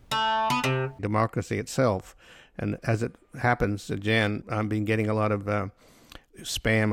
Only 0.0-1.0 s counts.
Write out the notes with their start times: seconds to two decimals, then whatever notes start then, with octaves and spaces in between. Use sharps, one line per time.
0.11 A3
0.50 B3
0.64 C3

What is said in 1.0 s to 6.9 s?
democracy itself. And as it happens, uh, Jan, I've been getting a lot of uh, spam,